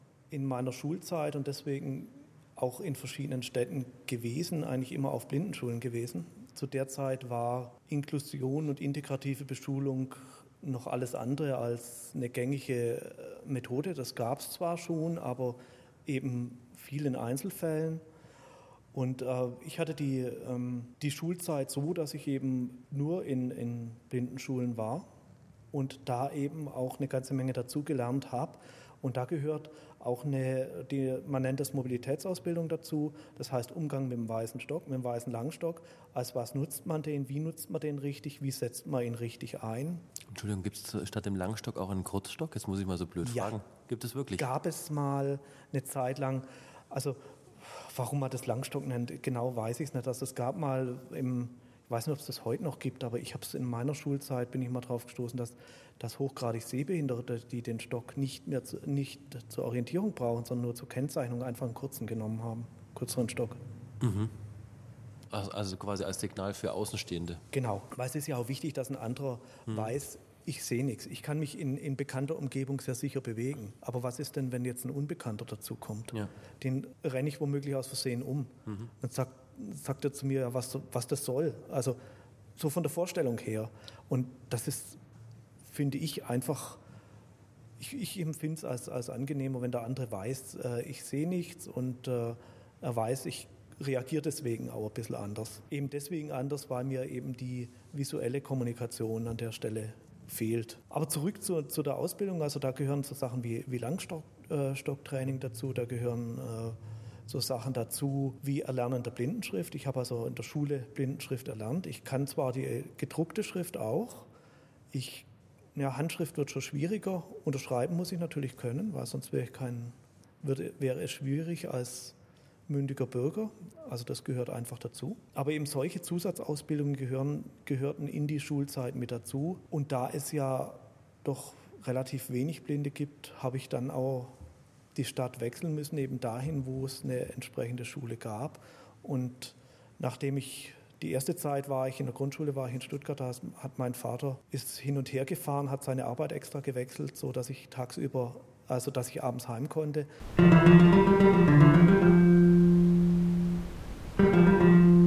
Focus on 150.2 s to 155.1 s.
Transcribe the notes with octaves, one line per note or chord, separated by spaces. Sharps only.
F3
E3
F3
F3
G3
G3
G3
F3
D3
E3
F3
G3
F3
G3
F3
G3
F3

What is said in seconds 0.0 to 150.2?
in meiner Schulzeit und deswegen auch in verschiedenen Städten gewesen, eigentlich immer auf Blindenschulen gewesen. Zu der Zeit war Inklusion und integrative Beschulung noch alles andere als eine gängige äh, Methode. Das gab es zwar schon, aber eben viel in Einzelfällen. Und äh, ich hatte die, ähm, die Schulzeit so, dass ich eben nur in, in Blindenschulen war und da eben auch eine ganze Menge dazugelernt habe. Und da gehört auch eine, die, man nennt das Mobilitätsausbildung dazu, das heißt Umgang mit dem weißen Stock, mit dem weißen Langstock. Als was nutzt man den, wie nutzt man den richtig, wie setzt man ihn richtig ein? Entschuldigung, gibt es statt dem Langstock auch einen Kurzstock? Jetzt muss ich mal so blöd ja, fragen. Gibt es wirklich? Gab es mal eine Zeit lang, also warum man das Langstock nennt, genau weiß ich es nicht. Also es gab mal im weiß nicht, ob es das heute noch gibt, aber ich habe es in meiner Schulzeit, bin ich mal drauf gestoßen, dass, dass hochgradig Sehbehinderte, die den Stock nicht mehr zu, nicht zur Orientierung brauchen, sondern nur zur Kennzeichnung, einfach einen kurzen genommen haben, kürzeren Stock. Mhm. Also quasi als Signal für Außenstehende. Genau, weil es ist ja auch wichtig, dass ein anderer mhm. weiß, ich sehe nichts. Ich kann mich in, in bekannter Umgebung sehr sicher bewegen. Aber was ist denn, wenn jetzt ein Unbekannter dazukommt? Ja. Den renne ich womöglich aus Versehen um. Mhm. Dann sagt sagt er zu mir, was, was das soll. Also so von der Vorstellung her. Und das ist, finde ich, einfach, ich, ich empfinde es als, als angenehmer, wenn der andere weiß, äh, ich sehe nichts und äh, er weiß, ich reagiere deswegen auch ein bisschen anders. Eben deswegen anders, weil mir eben die visuelle Kommunikation an der Stelle fehlt. Aber zurück zu, zu der Ausbildung, also da gehören so Sachen wie, wie Langstocktraining äh, dazu, da gehören äh, so Sachen dazu wie Erlernen der Blindenschrift. Ich habe also in der Schule Blindenschrift erlernt. Ich kann zwar die gedruckte Schrift auch. Ich, ja, Handschrift wird schon schwieriger. Unterschreiben muss ich natürlich können, weil sonst wäre, ich kein, würde, wäre es schwierig als mündiger Bürger. Also das gehört einfach dazu. Aber eben solche Zusatzausbildungen gehören, gehörten in die Schulzeit mit dazu. Und da es ja doch relativ wenig Blinde gibt, habe ich dann auch die Stadt wechseln müssen, eben dahin, wo es eine entsprechende Schule gab. Und nachdem ich die erste Zeit war ich in der Grundschule, war ich in Stuttgart, da hat mein Vater ist hin und her gefahren, hat seine Arbeit extra gewechselt, so dass ich tagsüber, also dass ich abends heim konnte.